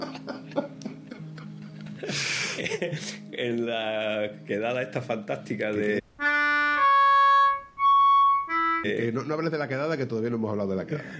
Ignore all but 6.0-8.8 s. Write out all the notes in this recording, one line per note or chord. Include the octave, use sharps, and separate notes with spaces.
D4
C#5
C#6
E4